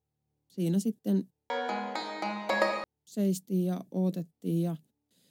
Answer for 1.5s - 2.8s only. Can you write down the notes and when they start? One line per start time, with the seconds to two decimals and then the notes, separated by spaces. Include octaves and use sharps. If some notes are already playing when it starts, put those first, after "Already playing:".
Already playing: B3 A#4 C#5
1.69 G#3
1.95 D#4
2.22 G#3
2.49 G#3 C#5
2.62 D#5